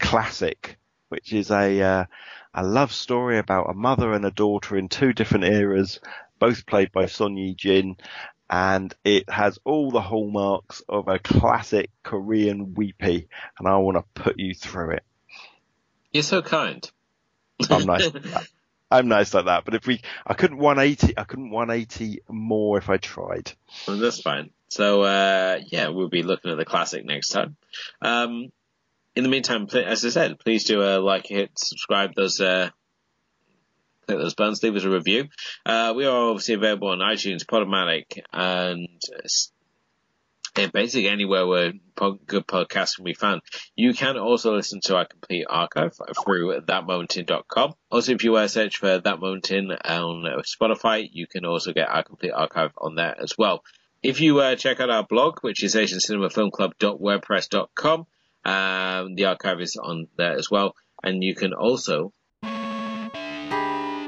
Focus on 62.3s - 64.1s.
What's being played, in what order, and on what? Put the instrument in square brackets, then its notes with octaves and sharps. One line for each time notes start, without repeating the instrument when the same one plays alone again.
[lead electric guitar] A3 A#3 [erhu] C#5
[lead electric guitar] D4 E5
[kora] D#4 G4 G#4 [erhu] B5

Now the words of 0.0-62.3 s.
Classic, which is a, uh, a love story about a mother and a daughter in two different eras, both played by Son Ye Jin, and it has all the hallmarks of a classic Korean weepy, and I want to put you through it. You're so kind. I'm nice. I'm nice like that. But if we, I couldn't 180. I couldn't 180 more if I tried. Well, that's fine. So uh, yeah, we'll be looking at the classic next time. Um, in the meantime, as I said, please do uh, like, hit, subscribe. Those uh, click those buttons, leave us a review. Uh, we are obviously available on iTunes, Podomatic, and and basically anywhere where good podcasts can be found. You can also listen to our complete archive through thatmomentin.com. Also, if you uh, search for That Moment In on Spotify, you can also get our complete archive on there as well. If you uh, check out our blog, which is asiancinemafilmclub.wordpress.com, um, the archive is on there as well. And you can also